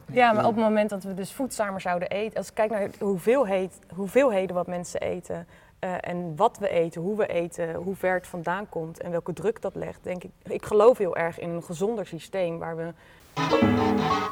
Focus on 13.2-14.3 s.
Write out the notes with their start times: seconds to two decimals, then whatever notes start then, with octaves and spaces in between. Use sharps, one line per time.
13.37 C3 D#3
13.49 D#4 E4 A4 A#4 C#5
13.62 E2 G#2
13.77 B2
13.98 D#2 B2
14.10 F#2 G#3 C#6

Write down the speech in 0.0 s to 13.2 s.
Ja, maar op het moment dat we dus voedzamer zouden eten, als ik kijk naar hoeveelheid, hoeveelheden wat mensen eten eh, en wat we eten, hoe we eten, hoe ver het vandaan komt en welke druk dat legt, denk ik. Ik geloof heel erg in een gezonder systeem waar we